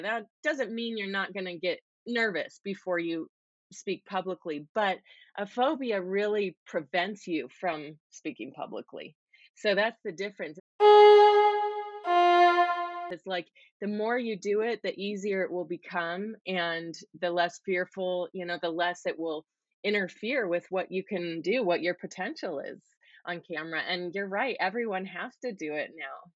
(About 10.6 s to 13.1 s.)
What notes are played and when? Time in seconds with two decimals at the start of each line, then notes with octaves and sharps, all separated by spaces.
10.82 G#4
12.07 F4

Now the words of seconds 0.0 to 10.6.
That doesn't mean you're not going to get nervous before you speak publicly, but a phobia really prevents you from speaking publicly. So that's the difference.